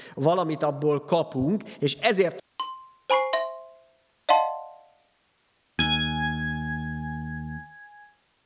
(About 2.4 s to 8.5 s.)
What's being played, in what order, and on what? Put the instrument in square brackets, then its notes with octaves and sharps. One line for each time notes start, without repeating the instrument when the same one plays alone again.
[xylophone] C6
C5 G#5 B5 C#6 C7
E5 C6
D5 D#5 F5 F#5 A5 C6
[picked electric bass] D#2 [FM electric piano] G#5 G#6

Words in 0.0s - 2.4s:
valamit abból kapunk, és ezért